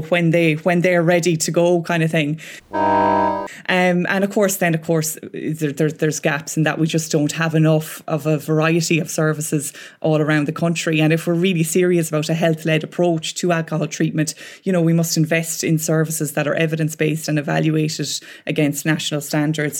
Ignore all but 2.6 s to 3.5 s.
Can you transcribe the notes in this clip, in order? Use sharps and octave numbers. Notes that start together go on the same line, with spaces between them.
G2 D#4 E4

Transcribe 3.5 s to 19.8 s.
Um, and of course then of course there, there, there's gaps in that we just don't have enough of a variety of services all around the country. And if we're really serious about a health-led approach to alcohol treatment you know we must invest in services that are evidence-based and evaluated against national standards.